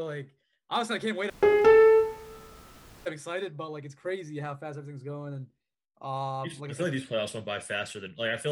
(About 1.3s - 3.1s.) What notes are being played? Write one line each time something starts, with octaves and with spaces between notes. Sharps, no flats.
G#4
A4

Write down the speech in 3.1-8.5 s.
I'm excited, but like it's crazy how fast everything's going. And um, These- like I feel like these playoffs went by faster than like I feel